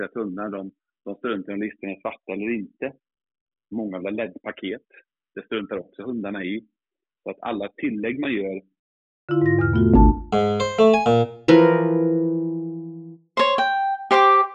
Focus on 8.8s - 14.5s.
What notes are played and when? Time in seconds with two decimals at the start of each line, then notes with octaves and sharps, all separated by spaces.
9.29 D3 E4 F4
9.41 G#2 A#6
9.59 E2 B2 F6
9.73 A3 B3 F4 F#4
9.94 G#1 D2 D4 A5
10.33 G#2
10.60 C5
10.79 A3
10.94 G#5
11.06 A#2
11.48 E3 F3 A#4 B4
13.37 C5 C#5
13.58 G5
14.11 G4 C5 G5 D6